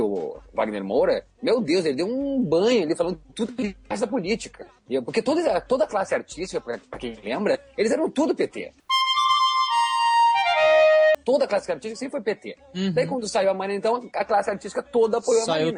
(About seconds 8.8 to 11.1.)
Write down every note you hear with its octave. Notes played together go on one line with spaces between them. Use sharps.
C6
C6
D6
C6
A#5
G5
F5
D#5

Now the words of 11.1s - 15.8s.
Toda a classe artística sempre foi PT. Uhum. Daí quando saiu a Marina, então, a classe artística toda apoiou a Saiu Marina.